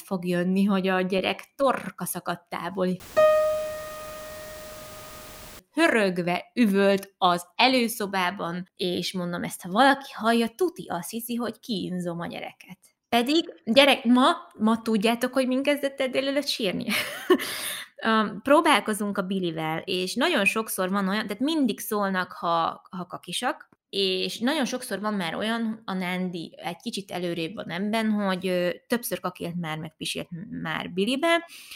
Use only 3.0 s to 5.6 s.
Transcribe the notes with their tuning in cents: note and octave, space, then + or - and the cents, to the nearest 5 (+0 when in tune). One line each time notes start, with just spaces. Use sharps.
D#5 -15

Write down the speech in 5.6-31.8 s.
hörögve üvölt az előszobában, és mondom, ezt ha valaki hallja, tuti azt hiszi, hogy kínzom a gyereket. Pedig, gyerek, ma, ma tudjátok, hogy min kezdett el délelőtt sírni? próbálkozunk a Billivel, és nagyon sokszor van olyan, tehát mindig szólnak, ha, ha kakisak, és nagyon sokszor van már olyan, a Nandi egy kicsit előrébb van ebben, hogy többször kakélt már, meg pisilt már Billybe,